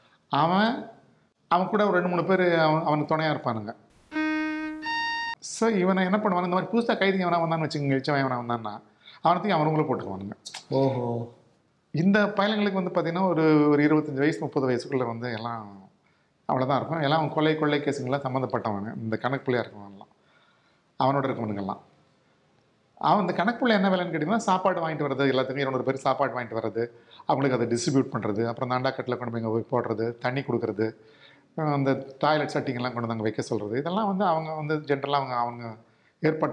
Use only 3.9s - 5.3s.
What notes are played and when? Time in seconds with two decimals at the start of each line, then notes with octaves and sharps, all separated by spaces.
4.13 D#4
4.83 A#5